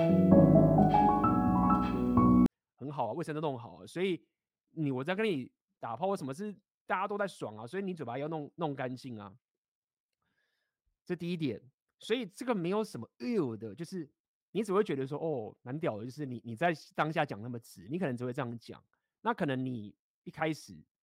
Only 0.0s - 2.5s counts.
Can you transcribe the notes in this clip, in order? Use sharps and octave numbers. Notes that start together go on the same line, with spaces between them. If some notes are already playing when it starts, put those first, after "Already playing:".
Already playing: E3 E5
F#2
G#1 C#5
C#5
G#3 E5
G#3 F#5
G#5
G#3
C#6
B1 E6
B1
B5
C#6
G#3 E6
B2
B1 C#6